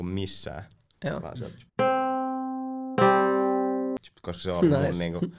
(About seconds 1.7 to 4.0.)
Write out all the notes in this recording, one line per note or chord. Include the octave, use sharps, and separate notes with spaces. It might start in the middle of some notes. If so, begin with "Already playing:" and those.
C4
G3 C4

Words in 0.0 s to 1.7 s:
missään. Joo. Vaan se,